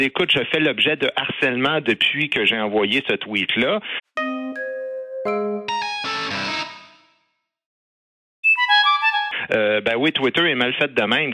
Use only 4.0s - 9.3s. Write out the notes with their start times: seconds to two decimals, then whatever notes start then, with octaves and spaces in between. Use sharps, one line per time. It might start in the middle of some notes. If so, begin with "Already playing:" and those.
4.17 C4 D#5
4.56 C5 G#6
5.25 G#3 F5 E6 D7
5.69 A#5
5.82 G#5
6.05 C#4 A4
6.31 G2 E4
6.48 D#4 E4
8.44 E7
8.57 B5
8.68 G#5
8.85 D6
9.01 A5
9.12 G#5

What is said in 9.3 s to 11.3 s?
Euh, ben oui, Twitter est mal fait de même.